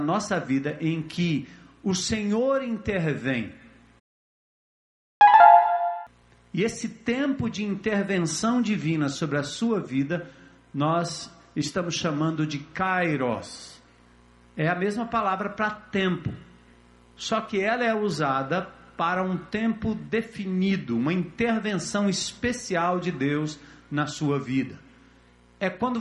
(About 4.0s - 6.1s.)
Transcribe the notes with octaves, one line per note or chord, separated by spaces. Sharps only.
G#5
B5
A5
F5